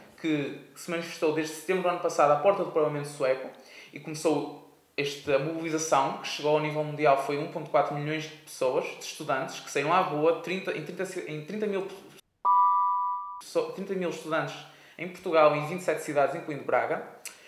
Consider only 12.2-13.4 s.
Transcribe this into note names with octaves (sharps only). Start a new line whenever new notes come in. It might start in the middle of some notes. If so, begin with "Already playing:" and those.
B5 D6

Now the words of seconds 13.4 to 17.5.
30 mil estudantes em Portugal em 27 cidades, incluindo Braga,